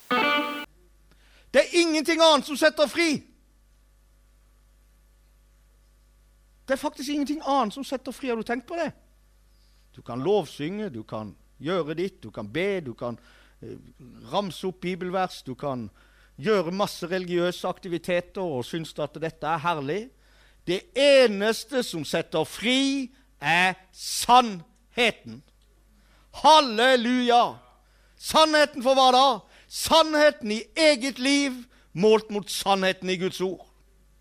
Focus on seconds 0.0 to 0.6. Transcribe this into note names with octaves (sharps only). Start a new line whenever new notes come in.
B3
A4
D4